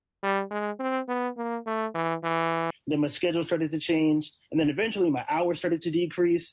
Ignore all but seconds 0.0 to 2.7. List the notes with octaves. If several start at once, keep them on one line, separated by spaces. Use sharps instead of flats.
G3
G#3
C4
B3
A#3
A3
E3
E3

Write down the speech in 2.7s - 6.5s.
Then my schedule started to change. And then eventually my hours started to decrease.